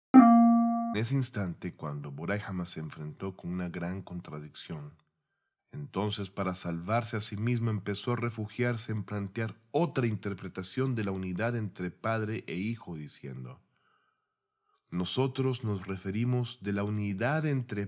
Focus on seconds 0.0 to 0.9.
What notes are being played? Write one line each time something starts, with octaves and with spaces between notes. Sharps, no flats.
C4
A#3